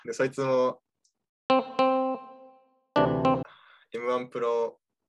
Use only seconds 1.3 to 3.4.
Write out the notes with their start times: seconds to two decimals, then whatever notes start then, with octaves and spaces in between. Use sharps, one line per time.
1.50 C4
1.79 C4
2.96 D2 C3 E3 D4
3.25 C4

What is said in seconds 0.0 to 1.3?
で、そいつも